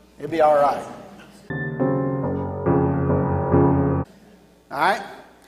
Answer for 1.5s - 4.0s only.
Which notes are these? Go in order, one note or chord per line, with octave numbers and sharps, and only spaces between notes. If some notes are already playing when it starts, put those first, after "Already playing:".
Already playing: D#2 C#3 C4 A6
C#3 F#3 C4
F#1
F2 C#3 F3
F#1
F2 C#3 F3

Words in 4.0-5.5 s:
All right?